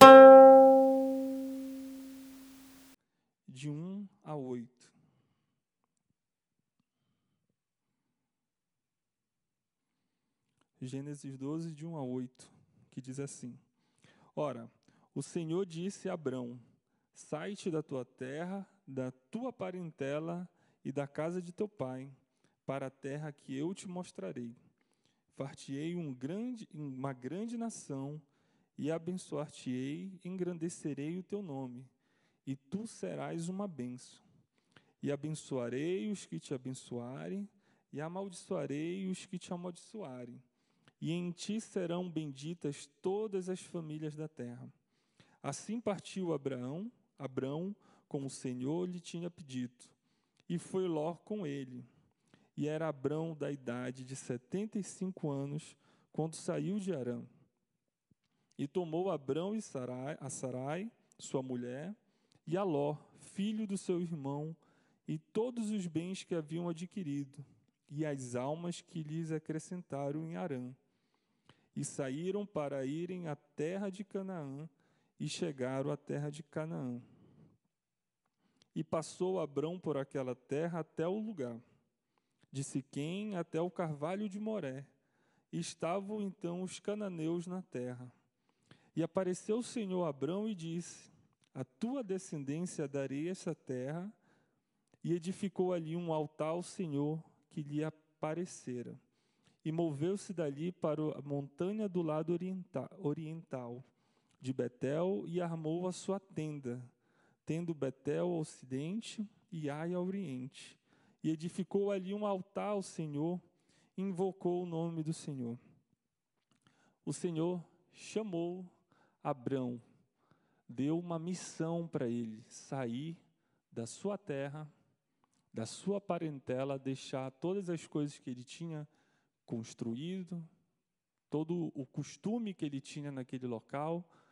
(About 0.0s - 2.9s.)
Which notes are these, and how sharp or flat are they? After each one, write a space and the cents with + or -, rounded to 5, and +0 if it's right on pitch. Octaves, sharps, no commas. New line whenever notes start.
C4 +35